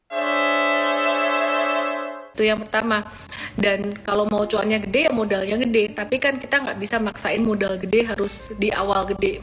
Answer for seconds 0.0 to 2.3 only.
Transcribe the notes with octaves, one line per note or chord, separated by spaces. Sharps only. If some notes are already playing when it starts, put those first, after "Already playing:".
D4 G#4 C5 C#5 E5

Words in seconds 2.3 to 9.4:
Itu yang pertama. Dan kalau mau cuannya gede ya modalnya gede. Tapi kan kita nggak bisa maksain modal gede harus di awal gede.